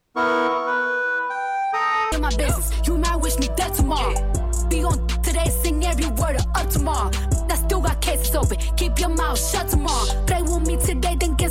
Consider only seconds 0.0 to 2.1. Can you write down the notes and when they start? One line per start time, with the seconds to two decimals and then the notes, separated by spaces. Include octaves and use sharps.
0.16 B3 E4 A#4 C#6
0.67 B4
1.30 G5
1.73 A4 A#5 D#6